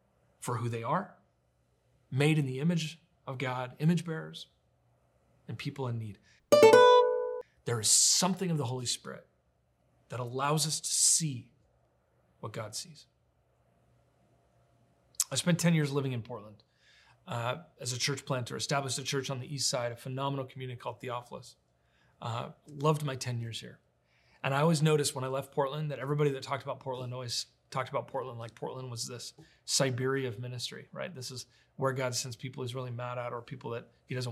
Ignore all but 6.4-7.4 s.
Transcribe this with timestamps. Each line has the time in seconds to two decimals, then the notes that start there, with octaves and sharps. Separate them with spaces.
6.52 D5
6.63 A4
6.73 B4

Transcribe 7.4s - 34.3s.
There is something of the Holy Spirit that allows us to see what God sees. I spent 10 years living in Portland uh, as a church planter, established a church on the east side, a phenomenal community called Theophilus. Uh, loved my 10 years here. And I always noticed when I left Portland that everybody that talked about Portland always talked about Portland like Portland was this Siberia of ministry, right? This is where God sends people he's really mad at or people that he doesn't